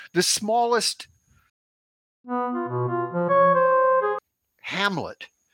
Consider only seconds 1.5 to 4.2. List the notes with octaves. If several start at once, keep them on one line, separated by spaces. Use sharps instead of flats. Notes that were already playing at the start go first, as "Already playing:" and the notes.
B3
F4
B2
F4
F3
C#5
C5
G#4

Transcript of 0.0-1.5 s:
The smallest